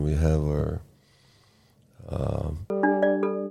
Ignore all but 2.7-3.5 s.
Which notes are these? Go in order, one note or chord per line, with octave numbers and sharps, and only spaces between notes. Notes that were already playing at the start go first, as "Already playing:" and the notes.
Already playing: G3 A4
D4
D5
A4